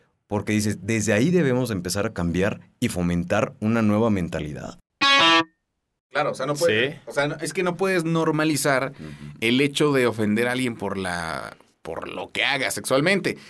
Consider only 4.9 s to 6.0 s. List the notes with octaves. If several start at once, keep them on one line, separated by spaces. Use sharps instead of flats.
C#4
E3